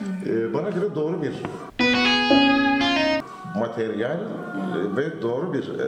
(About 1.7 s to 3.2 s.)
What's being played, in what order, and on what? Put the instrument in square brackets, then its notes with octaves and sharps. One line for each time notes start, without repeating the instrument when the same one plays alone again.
[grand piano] B3 [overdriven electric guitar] B4
[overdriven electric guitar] F#4
G#4
[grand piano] C#4
[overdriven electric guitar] F4
D#4